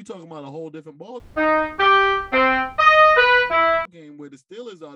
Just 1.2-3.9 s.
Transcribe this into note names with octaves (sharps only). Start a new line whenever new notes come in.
D#4
G4
C4
D#5
B4
E4